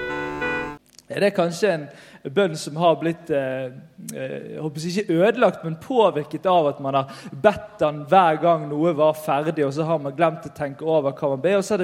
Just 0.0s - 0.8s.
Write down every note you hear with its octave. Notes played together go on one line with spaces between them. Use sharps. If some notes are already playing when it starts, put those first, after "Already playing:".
Already playing: D2 B4
D3
E2 B4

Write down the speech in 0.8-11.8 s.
Er det kanskje en bønn som har blitt eh, håper ikke ødelagt, men påvirket av at man har bedt den hver gang noe var ferdig, og så har man glemt å tenke over hva man ber, og så har